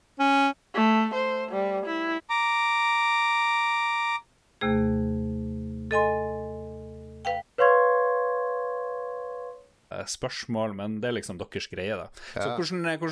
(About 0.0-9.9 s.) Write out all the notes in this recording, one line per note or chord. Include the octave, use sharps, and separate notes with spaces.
C#4
A3
C5
G3
E4
A#5 D6
D#2 C3 A3 G#4
A4 D#5 G#5 C6
B4 F5 G5
B4 C#5 F5 C6 C#6 G#6